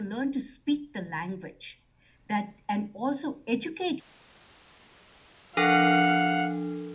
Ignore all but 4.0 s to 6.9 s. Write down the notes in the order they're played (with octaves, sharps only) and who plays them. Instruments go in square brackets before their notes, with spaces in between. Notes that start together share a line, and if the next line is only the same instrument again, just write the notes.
[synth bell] F3 D4 A4 [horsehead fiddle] F5 F#5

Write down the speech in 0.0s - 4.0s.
learn to speak the language that, and also educate